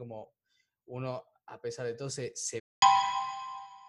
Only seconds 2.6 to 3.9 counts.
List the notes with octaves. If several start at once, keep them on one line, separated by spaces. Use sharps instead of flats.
G5 B5 C6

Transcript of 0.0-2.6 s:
como uno, a pesar de todo, se, se,